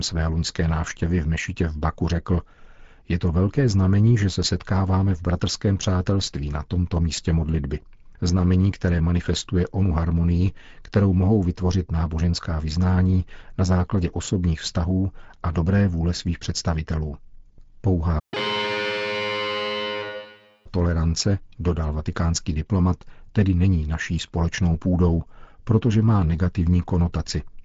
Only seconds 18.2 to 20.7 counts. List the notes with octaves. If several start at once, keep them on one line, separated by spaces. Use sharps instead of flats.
G#4 C5